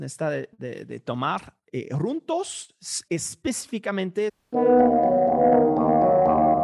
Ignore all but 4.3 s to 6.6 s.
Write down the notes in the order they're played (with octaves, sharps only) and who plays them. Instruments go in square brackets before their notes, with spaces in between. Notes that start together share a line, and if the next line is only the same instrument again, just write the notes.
[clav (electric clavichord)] D#3 [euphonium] B3
[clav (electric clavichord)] D#2
F#3
[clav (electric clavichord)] D#2 [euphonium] B3
[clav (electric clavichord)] D#3
D#2
F#3
D#2